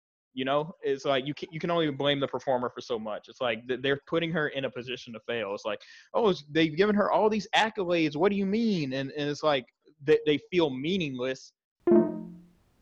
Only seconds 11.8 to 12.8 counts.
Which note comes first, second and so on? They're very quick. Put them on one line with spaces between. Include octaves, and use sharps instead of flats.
F4 A3 D#4 F3